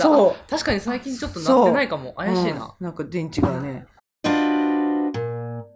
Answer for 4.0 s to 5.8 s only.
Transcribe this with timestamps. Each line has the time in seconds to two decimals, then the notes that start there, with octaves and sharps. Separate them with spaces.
4.24 D4 F4 F#4 B4 C5 D#5
5.14 A#2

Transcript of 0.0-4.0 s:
そうあ確かに最近ちょっとなってないかも。怪しいな。うんなんか電池がね。